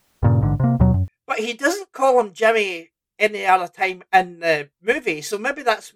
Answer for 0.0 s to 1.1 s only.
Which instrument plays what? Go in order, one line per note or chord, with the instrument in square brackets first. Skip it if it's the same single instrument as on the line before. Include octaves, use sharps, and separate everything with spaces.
[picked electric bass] G2 A#2 C#3
A1 G#2 D3
C3 A#3
D#2 B2 F#3
F#2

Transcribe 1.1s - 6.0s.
But he doesn't call him Jimmy any other time in the movie, so maybe that's